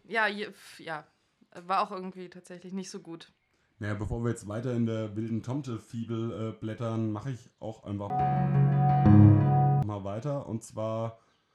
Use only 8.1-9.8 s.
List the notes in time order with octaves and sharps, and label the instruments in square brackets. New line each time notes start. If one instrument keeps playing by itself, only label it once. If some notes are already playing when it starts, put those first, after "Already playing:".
Already playing: [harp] C#3 F#3 B3
C#2
F#3
C#3
B3
C#2
[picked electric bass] G#2 [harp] G#3
[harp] C#3
B3